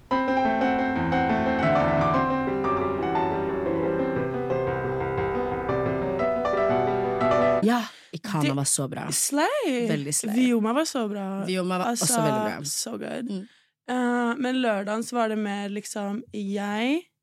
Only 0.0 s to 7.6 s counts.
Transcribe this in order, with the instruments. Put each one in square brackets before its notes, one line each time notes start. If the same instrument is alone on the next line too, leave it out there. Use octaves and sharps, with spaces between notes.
[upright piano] C4 B5
C4
G5
A3
C4 F#5
C4
E2
C4 F#5
A3
C4
F#5
D3 E5
D5
E2
E5
D3 D6
C4 C6
C4
G3
F#2 D6
D6
G3
E3 F#5
F#2 A5
G3
F#2
E3 C5
B4
G3 C5
C4
C3 B4
B3 B4
C3 C5
C2
C3
C2
C2
B3
C2
C3 D5
C3
F#3
B3 E5
B3
D5
G3 E5
B2 F#5
G3
B3
B2 E5
D5
B3 E5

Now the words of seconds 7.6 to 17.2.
Ja, Ikana De, var så bra. Slay! Veldig slay. Vioma var så bra. Vioma var Altså, også veldig bra. So good. Mm. Eh, men lørdagen så var det mer liksom jeg